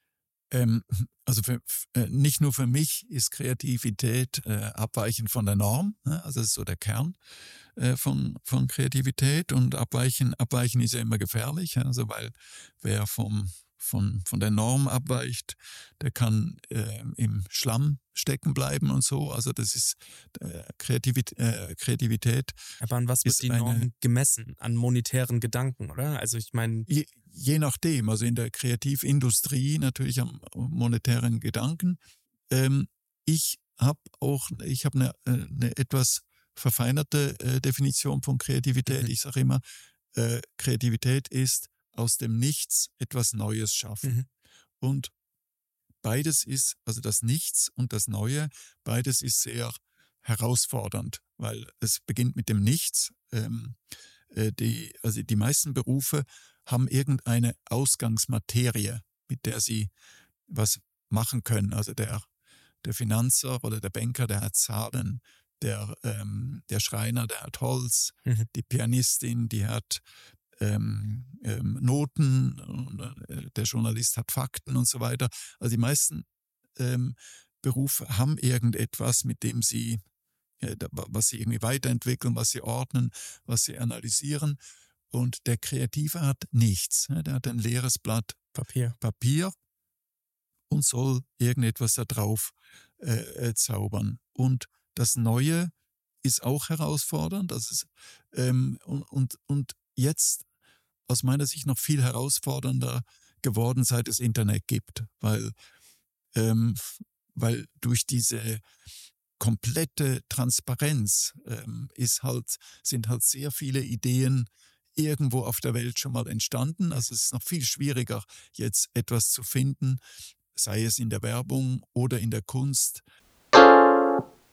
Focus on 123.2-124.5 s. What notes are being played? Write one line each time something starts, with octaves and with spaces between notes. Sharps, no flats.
C#4 F4 G#4 A4 C5 D5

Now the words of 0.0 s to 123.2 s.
Ähm, also für, äh, nicht nur für mich ist Kreativität äh, abweichen von der Norm, ne? also das ist so der Kern äh, von, von Kreativität und abweichen, abweichen ist ja immer gefährlich, also weil wer vom, von, von der Norm abweicht, der kann äh, im Schlamm stecken bleiben und so, also das ist äh, Kreativität, äh, Kreativität Aber an was wird Ist die eine- Norm gemessen? An monetären Gedanken, oder? Also ich meine, Je, je nachdem, also in der Kreativindustrie natürlich am monetären Gedanken. Ähm, ich habe auch, ich habe eine, äh, eine etwas verfeinerte äh, Definition von Kreativität. Mhm. Ich sage immer, äh, Kreativität ist aus dem Nichts etwas Neues schaffen. Mhm. Und beides ist, also das Nichts und das Neue, beides ist sehr herausfordernd, weil es beginnt mit dem Nichts. Ähm, äh, die, also die meisten Berufe haben irgendeine Ausgangsmaterie, mit der sie was machen können. Also der, der Finanzer oder der Banker, der hat Zahlen, der, ähm, der Schreiner, der hat Holz, Mhm. die Pianistin, die hat ähm, ähm, Noten, äh, der Journalist hat Fakten und so weiter. Also die meisten ähm, Berufe haben irgendetwas, mit dem sie, äh, was sie irgendwie weiterentwickeln, was sie ordnen, was sie analysieren. Und der Kreative hat nichts. ne? Der hat ein leeres Blatt Papier. Papier und soll irgendetwas da drauf äh, äh, zaubern. Und das Neue ist auch herausfordernd. Das ist, ähm, und, und, und jetzt aus meiner Sicht noch viel herausfordernder geworden, seit es Internet gibt, weil, ähm, weil durch diese komplette Transparenz ähm, ist halt, sind halt sehr viele Ideen irgendwo auf der Welt schon mal entstanden. Also es ist noch viel schwieriger, jetzt etwas zu finden, sei es in der Werbung oder in der Kunst,